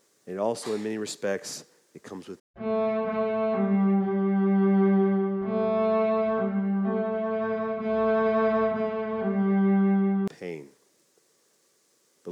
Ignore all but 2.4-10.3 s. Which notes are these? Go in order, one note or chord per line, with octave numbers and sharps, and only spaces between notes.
A3
A3
G3
G3
A3
G3
A3
A3
A3
G3